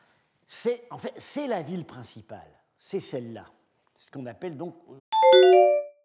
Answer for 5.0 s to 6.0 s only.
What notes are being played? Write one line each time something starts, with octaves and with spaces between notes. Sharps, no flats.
A5
C5
F#4
F5
D5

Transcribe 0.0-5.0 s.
c'est en fait c'est la ville principale, c'est celle-là, ce qu'on appelle donc